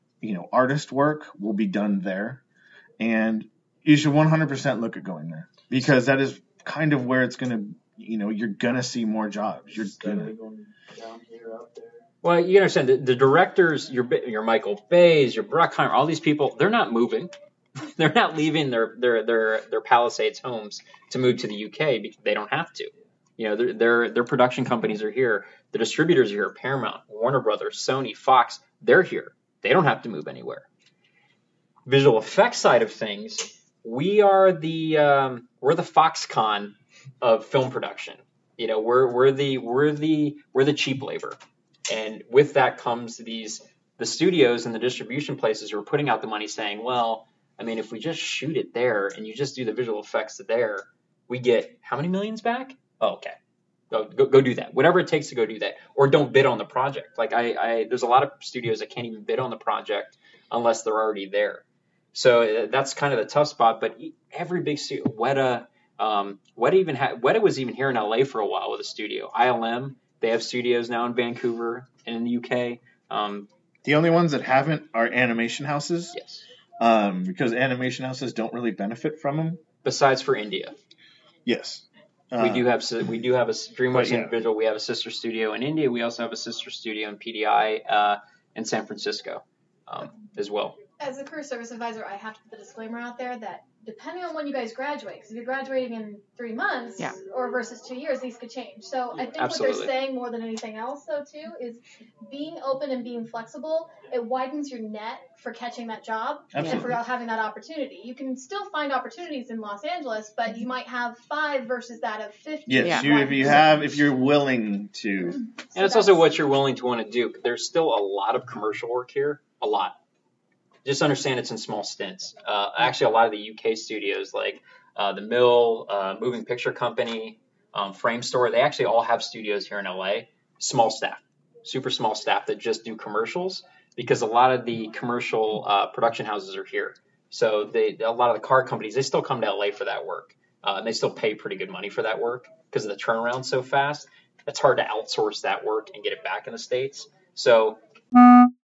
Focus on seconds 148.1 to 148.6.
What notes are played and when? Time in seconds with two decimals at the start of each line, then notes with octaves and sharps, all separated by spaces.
148.15 B3